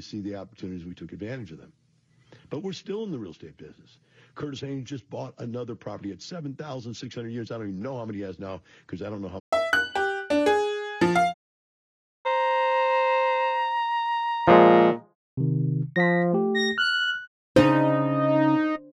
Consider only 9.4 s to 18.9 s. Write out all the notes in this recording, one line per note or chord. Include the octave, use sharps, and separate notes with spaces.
E5
F#6
G4
D4
G#4
F3
F5
C5 A#5
A#2 F3 G#3
C3 D#3
F3 A#6 B6
A3 G4
A#6
F6 F#6
C#3 D4 D#4 C5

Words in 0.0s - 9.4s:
see the opportunities. We took advantage of them. But we're still in the real estate business. Curtis Haynes just bought another property at 7,600 units. I don't even know how many he has now because I don't know how